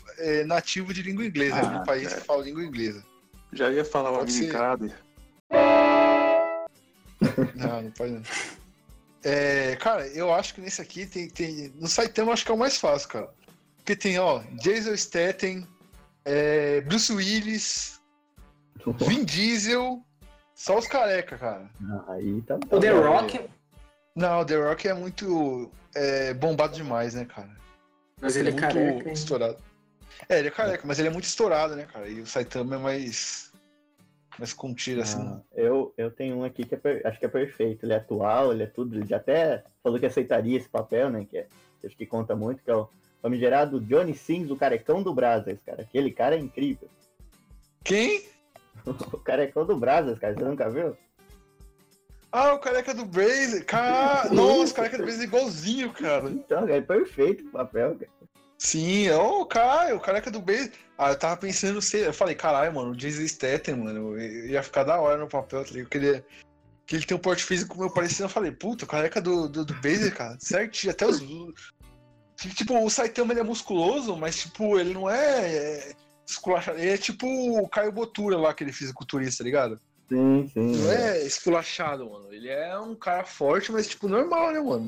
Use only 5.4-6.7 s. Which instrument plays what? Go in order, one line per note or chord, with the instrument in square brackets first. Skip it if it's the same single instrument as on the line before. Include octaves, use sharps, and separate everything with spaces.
[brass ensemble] D4 [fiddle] E4 G#4 [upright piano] C#5 D5 [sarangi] E5